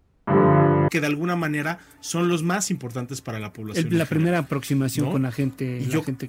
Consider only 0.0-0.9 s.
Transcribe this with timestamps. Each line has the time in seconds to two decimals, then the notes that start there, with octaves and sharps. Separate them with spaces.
0.27 G2 D3 F3